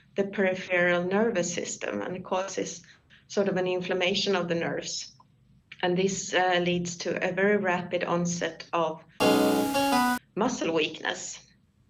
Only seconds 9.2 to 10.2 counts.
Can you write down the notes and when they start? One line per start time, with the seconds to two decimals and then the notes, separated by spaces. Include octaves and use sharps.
9.21 B1 B2 G#3 C#4 C#5
9.74 C#4 C#5
9.92 B3 B4